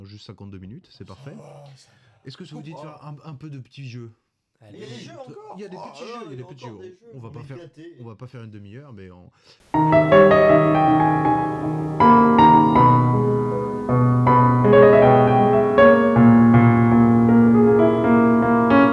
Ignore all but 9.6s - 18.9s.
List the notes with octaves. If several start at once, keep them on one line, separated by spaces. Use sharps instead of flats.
D#3 A#5
E5
G3 C#5
D#5
D#3 E5
G5
D#3
G#5
D#3 G#5
D#3
A#3 B5
D#3 A#5
B2 B5
G#3
B3
B2
B2 B5
G#3
C#5
D#5
E5
B2 G5
G5
G#3
E5
A#3 C#5
A#2
A#2
A#2
A#3 A#4
A#4
G#4
A#3
E4
A#3
A#3
C#4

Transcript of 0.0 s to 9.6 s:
juste 52 minutes, c'est parfait. Est-ce que ça vous dit de faire un, un peu de petits jeux? Allez. Il y a des jeux encore? Il y a des Oh petits jeux, il y a des petits jeux. des jeux. On va pas faire, on va pas faire une demi-heure, mais on...